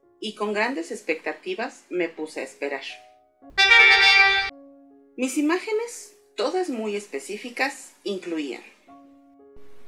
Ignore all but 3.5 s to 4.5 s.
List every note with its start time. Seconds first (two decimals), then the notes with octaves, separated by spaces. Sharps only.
3.58 G4
3.70 A#4
3.79 A4
3.90 G4
4.00 G4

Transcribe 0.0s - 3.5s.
y con grandes expectativas me puse a esperar.